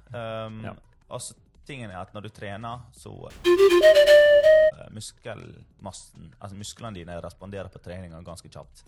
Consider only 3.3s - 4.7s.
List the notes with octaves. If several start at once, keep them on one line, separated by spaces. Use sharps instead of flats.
F4
G4
F4
D#5
D5
D5
D#5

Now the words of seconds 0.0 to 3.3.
Um, Ja. altså, tingen er at når du trener, så